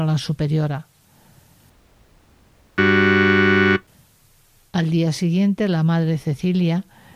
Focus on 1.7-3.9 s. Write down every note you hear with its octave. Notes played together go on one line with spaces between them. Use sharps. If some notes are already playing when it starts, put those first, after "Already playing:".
G2 F#4